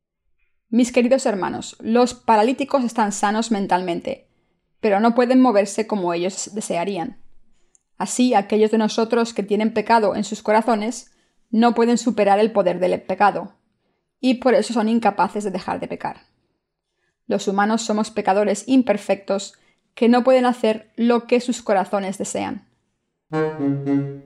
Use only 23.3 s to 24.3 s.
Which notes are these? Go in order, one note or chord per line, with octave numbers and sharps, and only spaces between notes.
D#3
C#3
C#3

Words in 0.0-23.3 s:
Mis queridos hermanos, los paralíticos están sanos mentalmente, pero no pueden moverse como ellos desearían. Así, aquellos de nosotros que tienen pecado en sus corazones no pueden superar el poder del pecado, y por eso son incapaces de dejar de pecar. Los humanos somos pecadores imperfectos que no pueden hacer lo que sus corazones desean.